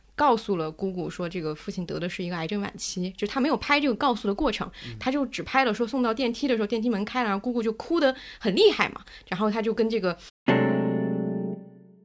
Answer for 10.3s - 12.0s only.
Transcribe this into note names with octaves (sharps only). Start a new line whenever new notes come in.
C3 F#3 G#3 A3 D4 A4